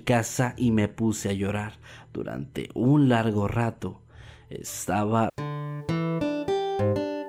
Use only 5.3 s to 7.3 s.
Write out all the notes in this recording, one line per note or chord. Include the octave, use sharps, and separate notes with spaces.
D3
E3
D4
G4
G#2
D4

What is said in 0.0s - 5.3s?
casa y me puse a llorar durante un largo rato. Estaba